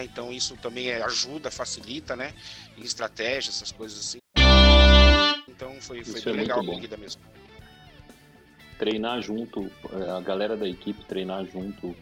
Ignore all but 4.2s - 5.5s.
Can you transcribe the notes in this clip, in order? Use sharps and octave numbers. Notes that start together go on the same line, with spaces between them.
C2 G3 D4 D5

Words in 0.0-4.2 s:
Então isso também é, ajuda, facilita, né? Em estratégia, essas coisas assim.